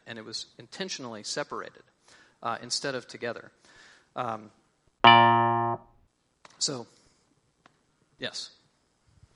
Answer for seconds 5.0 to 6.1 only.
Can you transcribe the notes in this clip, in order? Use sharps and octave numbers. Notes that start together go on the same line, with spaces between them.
A#2 D5